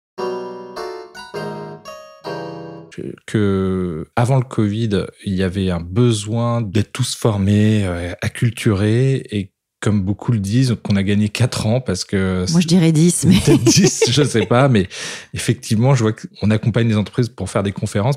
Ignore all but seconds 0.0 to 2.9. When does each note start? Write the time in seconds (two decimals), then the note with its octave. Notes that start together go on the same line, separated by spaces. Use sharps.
0.18 B2 F#3 G3 B3
0.76 D#4 F4 F#4 A4 D5
1.15 F#5 A#5 B5
1.34 A#1 G#2 D#3 C5 D#5 A#5
1.85 C#5 D#5
2.24 G2 C#3 E3 D#4 G5